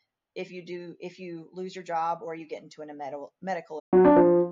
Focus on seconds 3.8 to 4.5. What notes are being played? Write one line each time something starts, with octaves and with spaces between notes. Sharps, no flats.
F#3
D4
F3